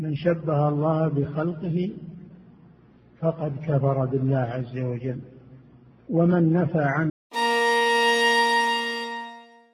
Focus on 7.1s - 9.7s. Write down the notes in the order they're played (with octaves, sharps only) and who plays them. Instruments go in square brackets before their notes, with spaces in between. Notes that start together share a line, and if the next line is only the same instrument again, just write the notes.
[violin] A#3 A#5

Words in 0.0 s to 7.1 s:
من شبه الله بخلقه فقد كفر بالله عز وجل. ومن نفى عن